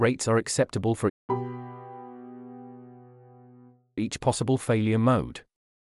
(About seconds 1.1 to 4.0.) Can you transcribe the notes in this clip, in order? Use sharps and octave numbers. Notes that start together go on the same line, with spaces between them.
B2 G4 B5